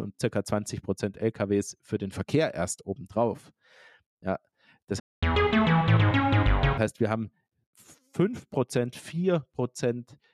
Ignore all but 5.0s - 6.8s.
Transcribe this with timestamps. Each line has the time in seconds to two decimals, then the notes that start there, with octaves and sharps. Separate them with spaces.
5.23 E2
5.36 G#4
5.53 A3
5.67 E3
5.88 A2
5.99 G#2
6.14 C#4
6.32 G#2
6.46 G1
6.63 C#3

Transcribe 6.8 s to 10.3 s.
heißt, wir haben 5 Prozent, 4 Prozent